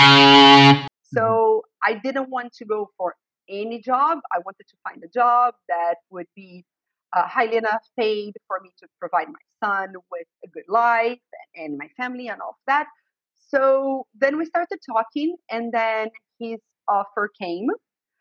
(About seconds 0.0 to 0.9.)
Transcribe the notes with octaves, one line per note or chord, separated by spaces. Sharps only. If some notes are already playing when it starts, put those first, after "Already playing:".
Already playing: C#3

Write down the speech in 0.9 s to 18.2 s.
So mm-hmm. I didn't want to go for any job. I wanted to find a job that would be uh, highly enough paid for me to provide my son with a good life and my family and all of that. So then we started talking, and then his offer came.